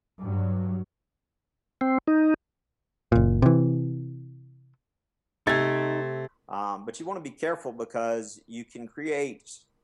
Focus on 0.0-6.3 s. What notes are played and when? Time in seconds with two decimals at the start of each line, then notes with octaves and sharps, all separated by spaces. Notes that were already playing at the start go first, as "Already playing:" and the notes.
0.23 G2 F#3
1.81 C4
2.08 D#4
3.12 F#1 A#2
3.42 C3 E3
5.47 C3 A3 C4 D#4 E6 G#6 A6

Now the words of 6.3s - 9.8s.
um, but you want to be careful because you can create